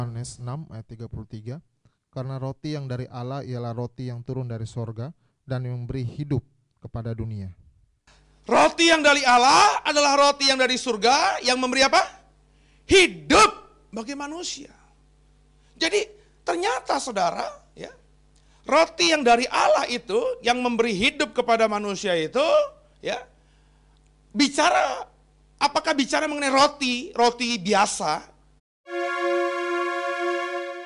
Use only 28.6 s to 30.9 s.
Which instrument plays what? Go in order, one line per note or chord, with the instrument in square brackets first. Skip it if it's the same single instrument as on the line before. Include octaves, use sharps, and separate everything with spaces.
[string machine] F4 C#5